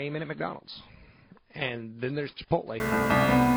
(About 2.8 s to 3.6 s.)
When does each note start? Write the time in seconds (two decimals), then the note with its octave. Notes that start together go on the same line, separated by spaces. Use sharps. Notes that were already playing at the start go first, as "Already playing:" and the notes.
Already playing: C2 A3
2.92 C2
3.10 C2
3.29 B3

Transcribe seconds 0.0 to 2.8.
aiming at McDonald's. And then there's Chipotle,